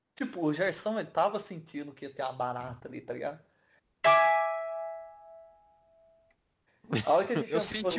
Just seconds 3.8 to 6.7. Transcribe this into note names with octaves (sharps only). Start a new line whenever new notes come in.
E5 G#5 D6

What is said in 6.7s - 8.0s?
A hora que a gente eu senti